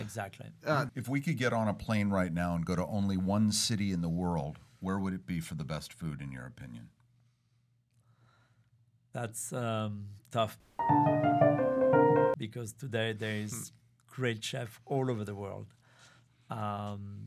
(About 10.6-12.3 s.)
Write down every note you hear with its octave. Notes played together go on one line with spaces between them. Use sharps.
A#5
D3 A5
D3 D#5
D3 F5
D3 D5
C4 C5
C4 C5
D3 A#4
D3
C5